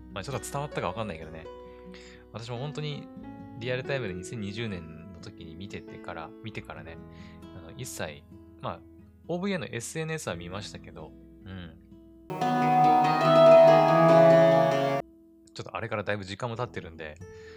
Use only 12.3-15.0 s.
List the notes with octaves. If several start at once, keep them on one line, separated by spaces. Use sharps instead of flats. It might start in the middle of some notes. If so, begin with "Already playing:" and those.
Already playing: D#3 F#3
B3
D#3
D#3
D#3 D#5
B3 E5
E5
D#3
D#5
A#3 G#4
E3
C#3 B4
C#3
A#3
C#3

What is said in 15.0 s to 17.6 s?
ちょっとあれからだいぶ時間も経ってるんで、